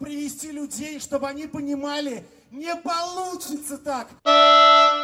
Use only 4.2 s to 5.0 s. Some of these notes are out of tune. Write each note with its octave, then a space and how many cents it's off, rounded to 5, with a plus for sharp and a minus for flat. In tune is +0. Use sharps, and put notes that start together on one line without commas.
D4 +0 E5 +0